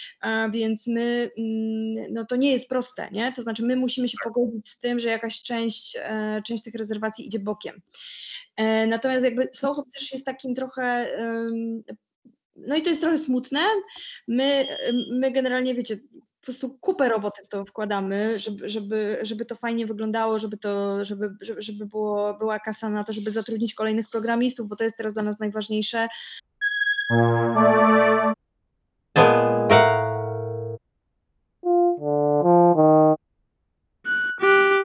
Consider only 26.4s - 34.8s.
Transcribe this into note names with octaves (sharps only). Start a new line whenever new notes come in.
G#6
A#2
A3 D5
A#2 G#3 B3 G#4 A5
A2 A#4 F5 F#5
F4
D3
F3
D#3
F#6
G4 F#6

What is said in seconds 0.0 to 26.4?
Więc my, mm, no to nie jest proste, nie? To znaczy my musimy się pogodzić z tym, że jakaś część, e, część tych rezerwacji idzie bokiem. E, natomiast jakby Soho też jest takim trochę no i to jest trochę smutne. My, my generalnie, wiecie, po prostu kupę roboty w to wkładamy, żeby, żeby, żeby to fajnie wyglądało, żeby to, żeby, żeby, było, była kasa na to, żeby zatrudnić kolejnych programistów, bo to jest teraz dla nas najważniejsze.